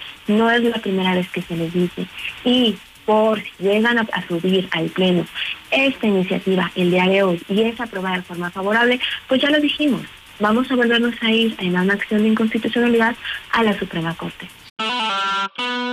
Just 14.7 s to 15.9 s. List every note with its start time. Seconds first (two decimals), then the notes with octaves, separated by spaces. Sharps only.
14.80 A3
14.89 B3
15.00 A3
15.09 G3
15.59 B3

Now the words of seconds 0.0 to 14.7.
No es la primera vez que se les dice. Y por si llegan a, subir al Pleno esta iniciativa el día de hoy y es aprobada de forma favorable, pues ya lo dijimos, vamos a volvernos a ir en una acción de inconstitucionalidad a la Suprema Corte.